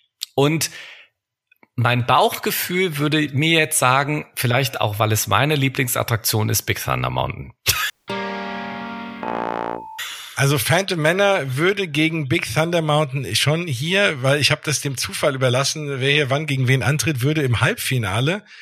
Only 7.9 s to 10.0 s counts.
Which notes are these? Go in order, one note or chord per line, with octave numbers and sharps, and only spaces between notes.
G3 A#3 C#4 A#5
A#1 A5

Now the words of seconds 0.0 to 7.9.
Und mein Bauchgefühl würde mir jetzt sagen, vielleicht auch, weil es meine Lieblingsattraktion ist, Big Thunder Mountain.